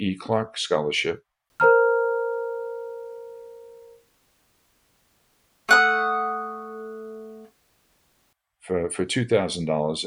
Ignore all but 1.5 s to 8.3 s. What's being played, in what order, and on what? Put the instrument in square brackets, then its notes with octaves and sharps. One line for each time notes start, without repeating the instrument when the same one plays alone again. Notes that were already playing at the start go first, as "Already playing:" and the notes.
[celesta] A#4 C5 A#5 F6
[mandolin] A3 F#5 D#6